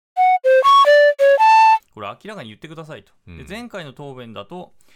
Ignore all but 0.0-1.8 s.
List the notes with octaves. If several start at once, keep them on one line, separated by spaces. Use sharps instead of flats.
F#5
C5
C#6
D5
C#5
A5